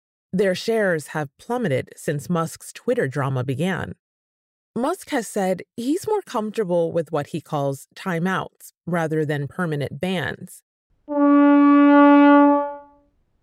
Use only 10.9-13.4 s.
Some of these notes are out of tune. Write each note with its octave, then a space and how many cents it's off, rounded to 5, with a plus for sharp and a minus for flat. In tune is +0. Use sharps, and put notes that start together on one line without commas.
D4 -40